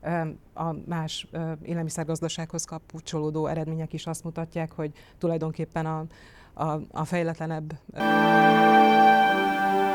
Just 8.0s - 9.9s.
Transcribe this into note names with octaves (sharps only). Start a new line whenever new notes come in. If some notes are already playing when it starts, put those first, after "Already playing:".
Already playing: E3 A3 D4 G5
G3 D4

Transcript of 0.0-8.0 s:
a más élelmiszergazdasághoz kapcsolódó eredmények is azt mutatják, hogy tulajdonképpen a, a, a fejletlenebb